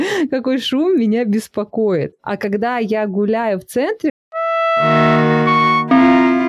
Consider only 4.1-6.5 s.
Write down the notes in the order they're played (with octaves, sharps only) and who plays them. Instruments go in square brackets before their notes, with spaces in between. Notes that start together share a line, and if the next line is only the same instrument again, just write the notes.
[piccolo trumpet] E5
[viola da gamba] D#3 A#3 F#4
[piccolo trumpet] C#6
[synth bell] C4 [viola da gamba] E4 F4 [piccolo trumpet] A#5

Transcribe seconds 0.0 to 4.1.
какой шум меня беспокоит. А когда я гуляю в центре